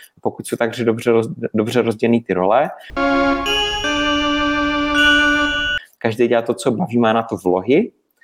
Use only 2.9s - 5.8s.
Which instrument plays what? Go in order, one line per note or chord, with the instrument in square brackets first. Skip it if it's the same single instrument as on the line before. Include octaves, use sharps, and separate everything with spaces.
[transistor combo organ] C#4 F4
[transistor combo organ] G#4 [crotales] D#7 F7 F#7
[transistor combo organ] D4 [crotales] G6
[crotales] F#6 F7 F#7